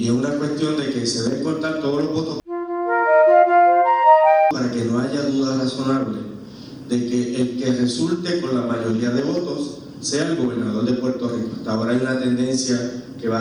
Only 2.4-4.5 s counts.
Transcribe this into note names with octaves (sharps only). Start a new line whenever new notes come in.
F4
F4
A#4
D#5
F4
F4
C5
A#5
D#5
G5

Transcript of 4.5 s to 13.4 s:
para que no haya duda razonable de que el que resulte con la mayoría de votos sea el gobernador de Puerto Rico. Hasta ahora hay una tendencia que va